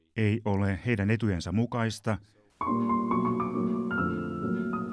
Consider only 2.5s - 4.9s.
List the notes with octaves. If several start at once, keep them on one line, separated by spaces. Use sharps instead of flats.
C#6
A#2 G3 A#3 C6
C6
B2 F#3 A#3 C#6
C#6
D6
A2 F#3 A#3
F6
F2 D3 F3 A3 E6
A2 F#3 A#3
D#6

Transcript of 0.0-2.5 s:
ei ole heidän etujensa mukaista,